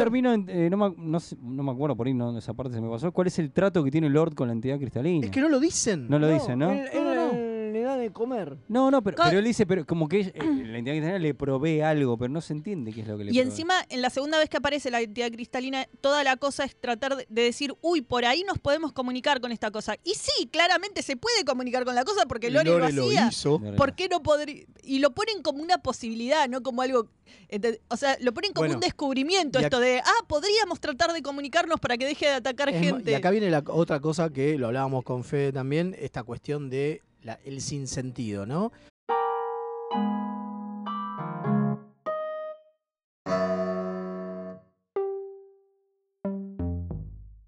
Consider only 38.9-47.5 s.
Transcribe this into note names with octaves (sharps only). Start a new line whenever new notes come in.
A#4 G5 G#5 A#5 B5 D6
G#3 B3 G#5 B5
B5 D6 E6 G6
D#3 F3
C#3 G#3
D#5
F#2 B3 E4
G4
G3
F2
G#1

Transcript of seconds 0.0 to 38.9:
termino, en- eh, no, me, no sé- no me acuerdo por ahí, no, esa parte se me pasó. ¿Cuál es el trato que tiene Lord con la entidad cristalina? Es que no lo dicen. No lo dicen, ¿no? De comer. No, no, pero, Co- pero él dice, pero como que eh, la entidad cristalina le provee algo, pero no se entiende qué es lo que le Y provee. encima, en la segunda vez que aparece la entidad cristalina, toda la cosa es tratar de- de decir, uy, por ahí nos podemos comunicar con esta cosa. Y sí, claramente se puede comunicar con la cosa porque Lore, Lore lo lo hacía. hizo. ¿Por qué no podría? Y lo ponen como una posibilidad, no como algo. ente- O sea, lo ponen como Bueno, un descubrimiento y ac- esto de, ah, podríamos tratar de comunicarnos para que deje de atacar Es ma- gente. Y acá viene la otra cosa que lo hablábamos con Fede también, esta cuestión de la- el sinsentido, ¿no?